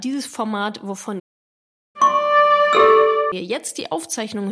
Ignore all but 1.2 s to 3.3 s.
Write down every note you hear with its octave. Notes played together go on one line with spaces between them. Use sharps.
D5 C#6
G4 A4 E6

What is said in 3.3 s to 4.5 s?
ihr jetzt die Aufzeichnung